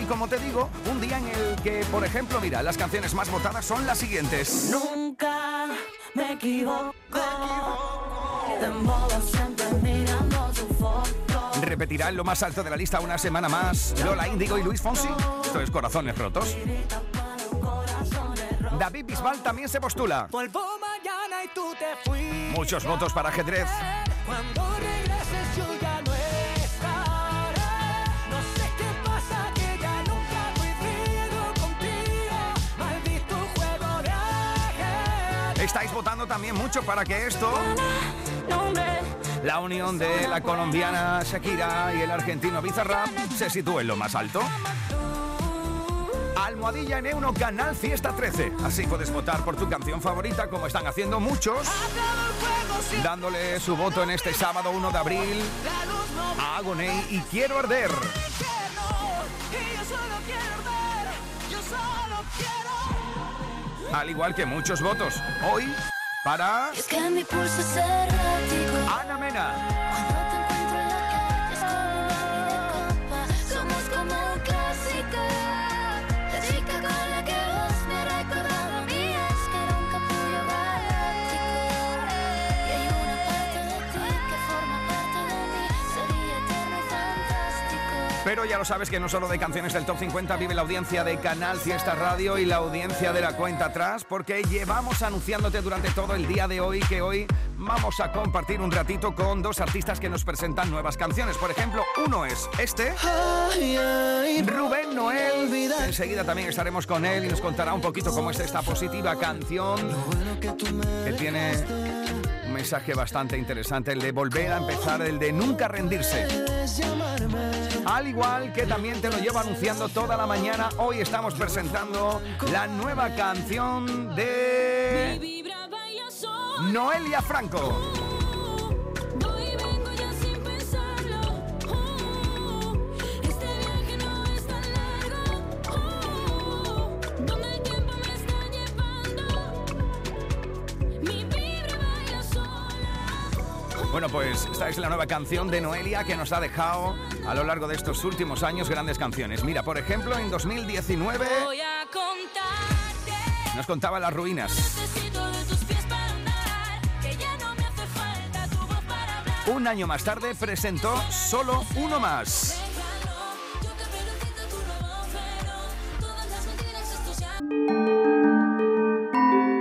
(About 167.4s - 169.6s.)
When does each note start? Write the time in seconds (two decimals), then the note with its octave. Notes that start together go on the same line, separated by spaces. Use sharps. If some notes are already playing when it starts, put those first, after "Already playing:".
Already playing: D4
167.51 A4
167.68 A3 G5
167.87 A4
168.05 D4
168.24 A3
168.41 A3
168.59 A4
168.77 A3
168.96 A3
169.13 C4 B5
169.32 G4